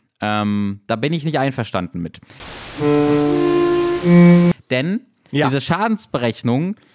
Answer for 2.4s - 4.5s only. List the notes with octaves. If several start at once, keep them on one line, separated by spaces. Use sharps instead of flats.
D3
F4
F3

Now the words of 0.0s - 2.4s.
Ähm, da bin ich nicht einverstanden mit.